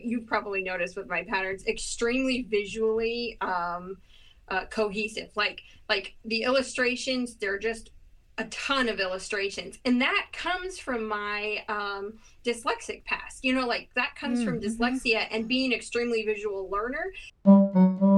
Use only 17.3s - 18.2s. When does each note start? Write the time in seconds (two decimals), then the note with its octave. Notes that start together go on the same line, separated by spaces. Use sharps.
17.47 G3
17.75 F#3
18.00 G3